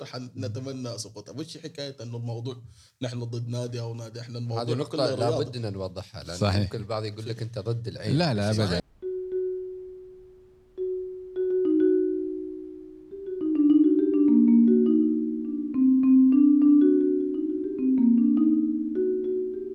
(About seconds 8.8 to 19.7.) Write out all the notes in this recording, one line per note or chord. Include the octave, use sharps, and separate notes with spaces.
F#4
F#4
F#4
F#4
F#4
D#4
F#4
G4
F#4
D#4
D4
D#4
F#4
G4
D4
A#3
A#3
F#4
D#4
D4
C4
C4
D4
D4
F#4
F#4
F#4
D#4
F#4
G4
C4
A#3
D4
D#4
F#4
F#4
G4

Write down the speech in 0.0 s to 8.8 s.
حنتمنى سقوطها مش حكاية إنه الموضوع نحن ضد نادي أو نادي؟ إحنا الموضوع هذه نقطة. لابد إن نوضحها لأن صحيح. يمكن البعض يقول لك أنت ضد العين. لا لا ابدا.